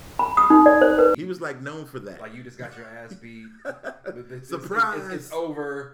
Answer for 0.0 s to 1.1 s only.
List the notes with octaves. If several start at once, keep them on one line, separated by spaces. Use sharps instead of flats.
B5
D#6
D#4
D5
C5
B4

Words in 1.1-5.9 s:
He was like known for that. like you just got your ass beat. It's- it's- Surprise! It's, it's over.